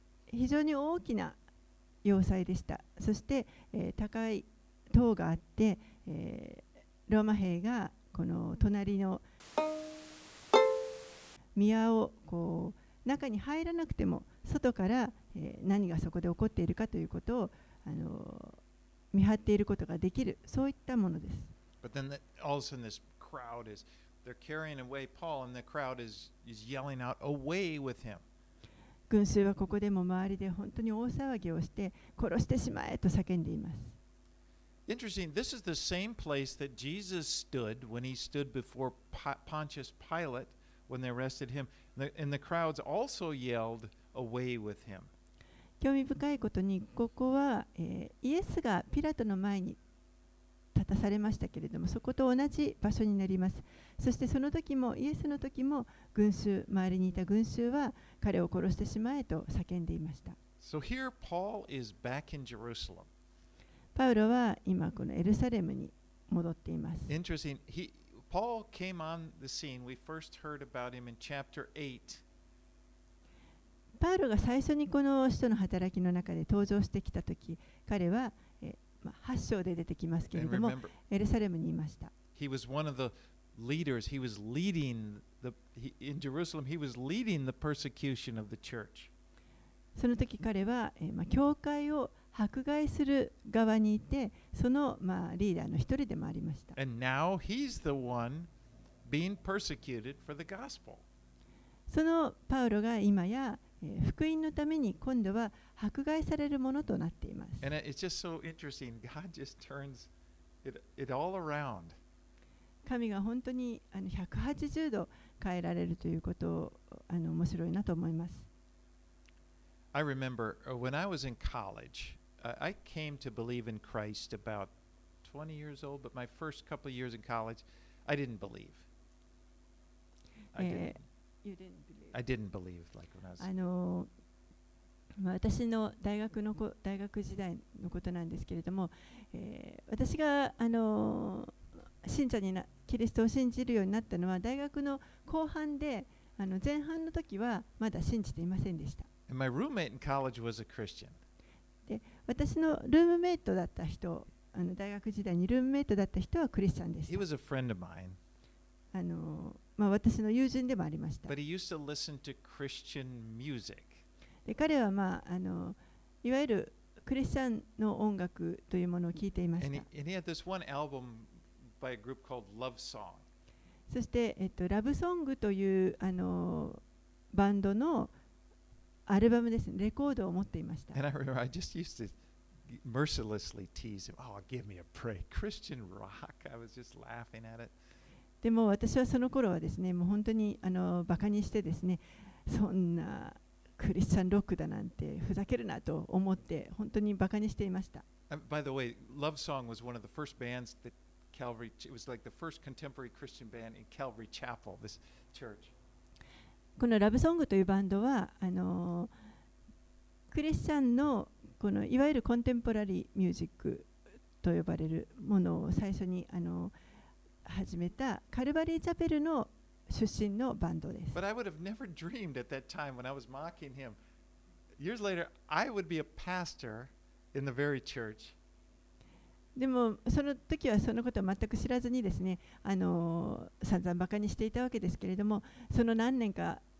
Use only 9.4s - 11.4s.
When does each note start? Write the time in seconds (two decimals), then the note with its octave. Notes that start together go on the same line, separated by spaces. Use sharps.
9.58 D#4
10.53 A4 C5